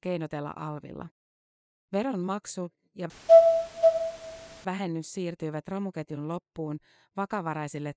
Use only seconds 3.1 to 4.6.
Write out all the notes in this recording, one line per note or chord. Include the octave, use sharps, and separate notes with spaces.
E5
E5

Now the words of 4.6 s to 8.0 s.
vähennys siirtyivät romuketjun loppuun vakavaraisille